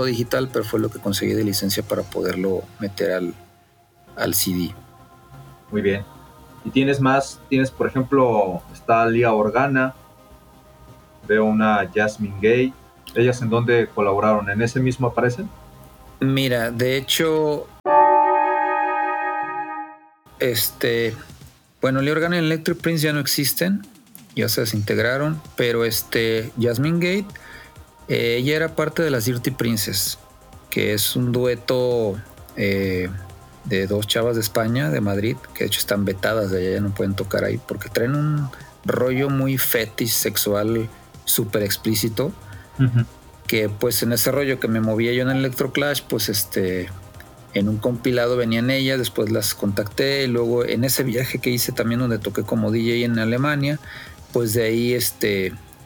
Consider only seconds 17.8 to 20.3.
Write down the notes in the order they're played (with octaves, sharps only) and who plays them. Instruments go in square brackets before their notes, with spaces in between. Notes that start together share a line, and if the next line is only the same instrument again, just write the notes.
[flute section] D#4 G#5 [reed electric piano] F#4 D5 A5